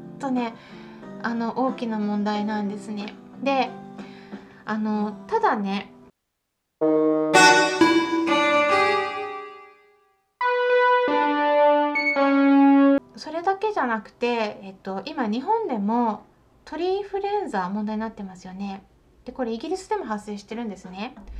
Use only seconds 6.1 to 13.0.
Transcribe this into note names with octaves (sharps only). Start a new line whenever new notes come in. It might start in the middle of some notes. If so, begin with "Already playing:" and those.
D#3
D4 F#4
E4
D4
G4 G#4
B4
B4
D4
C#7
C#4